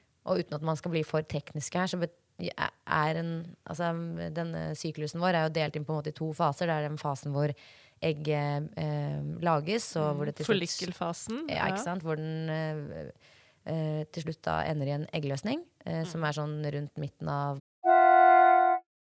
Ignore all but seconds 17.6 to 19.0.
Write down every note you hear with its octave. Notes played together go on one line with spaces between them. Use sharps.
F4 E5 F#5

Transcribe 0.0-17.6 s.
Og uten at man skal bli for teknisk her, så bet- er en, altså, denne syklusen vår er jo delt inn på en måte i to faser. Det er den fasen hvor egget eh, lages, og hvor det til slutt Follikelfasen? ja, ikke sant? Hvor den eh, eh, til slutt da ender i en eggløsning, eh, som er sånn rundt midten av